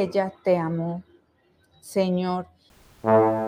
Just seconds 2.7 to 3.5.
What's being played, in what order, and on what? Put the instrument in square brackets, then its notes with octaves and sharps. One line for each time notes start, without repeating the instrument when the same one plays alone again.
[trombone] A2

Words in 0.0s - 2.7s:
ella te amó. Señor,